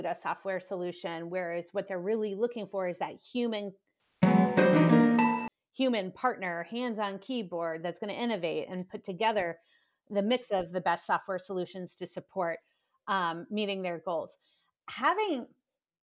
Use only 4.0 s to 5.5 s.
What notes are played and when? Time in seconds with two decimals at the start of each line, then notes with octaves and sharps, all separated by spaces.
4.23 F#3 G#3 B3
4.57 F#3 G3 D4 F#4 C5 D#5
4.73 E3 D4 D#4
4.89 A#3 A#4
5.19 A5 B5